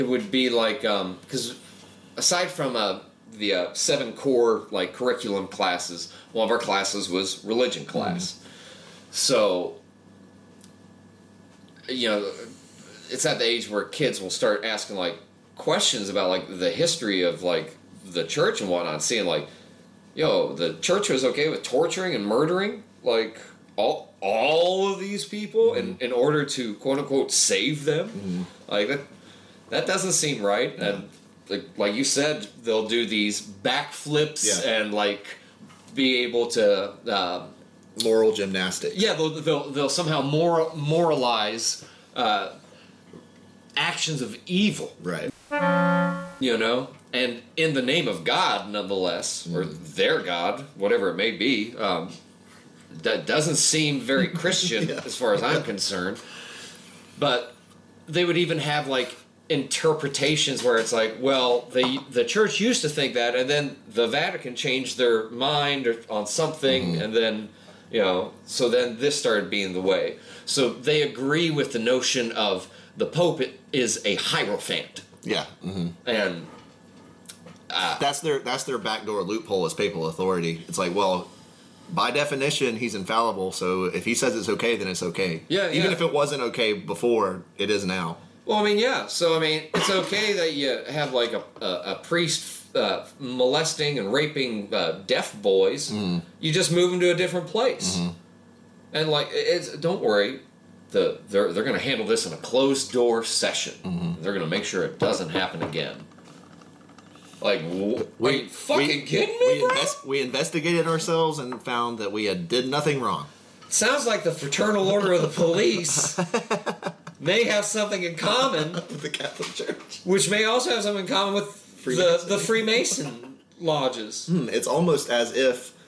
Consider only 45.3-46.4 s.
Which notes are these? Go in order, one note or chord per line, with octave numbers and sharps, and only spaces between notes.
D4
F3 C#4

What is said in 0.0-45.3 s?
would be like because aside from uh, the uh, seven core like curriculum classes, one of our classes was religion class. So you know, it's at the age where kids will start asking like questions about like the history of like the church and whatnot, seeing like, yo, the church was okay with torturing and murdering like all all of these people in, in order to quote unquote save them. Like that that doesn't seem right. And like, like you said, they'll do these backflips Yeah. and like be able to um, moral gymnastics. yeah, they'll they'll, they'll somehow mor- moralize uh, actions of evil, Right.